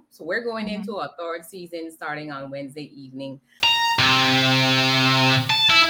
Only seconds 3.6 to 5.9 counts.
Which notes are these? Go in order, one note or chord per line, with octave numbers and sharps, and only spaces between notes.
A#5
C3
A5
E4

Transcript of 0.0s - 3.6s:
So we're going Mhm. into our third season starting on Wednesday evening